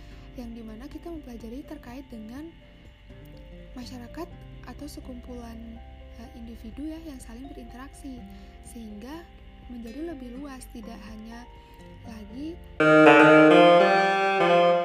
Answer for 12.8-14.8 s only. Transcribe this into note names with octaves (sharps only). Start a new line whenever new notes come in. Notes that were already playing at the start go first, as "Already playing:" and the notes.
Already playing: D#3
D3
D#3
F3
G3
F3